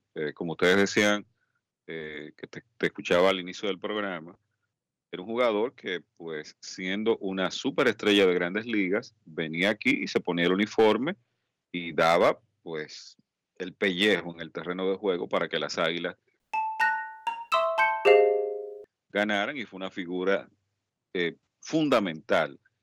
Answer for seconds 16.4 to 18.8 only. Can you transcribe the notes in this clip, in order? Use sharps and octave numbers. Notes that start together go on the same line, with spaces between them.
A5
A5 A#5 F#6 A#6
A#5
E5 C6 C#6 D#6 E6 E7
A5 C6 G6 C#7
G4 G#4 C5 D#5 F5